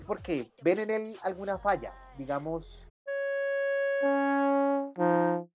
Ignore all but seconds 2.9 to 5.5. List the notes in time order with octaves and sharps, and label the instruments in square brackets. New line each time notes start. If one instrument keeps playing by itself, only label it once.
[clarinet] C#5
[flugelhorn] C#4
[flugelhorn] F3 [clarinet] D#4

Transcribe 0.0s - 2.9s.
porque ven en él alguna falla, digamos,